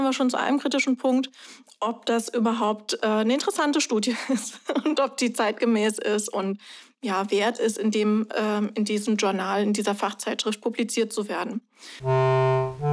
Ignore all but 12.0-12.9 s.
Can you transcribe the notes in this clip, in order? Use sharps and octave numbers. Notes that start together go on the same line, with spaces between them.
C3
D3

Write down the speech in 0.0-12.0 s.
wir schon zu einem kritischen Punkt, ob das überhaupt äh, eine interessante Studie ist und ob die zeitgemäß ist und ja, wert ist, in, dem, äh, in diesem Journal, in dieser Fachzeitschrift publiziert zu werden.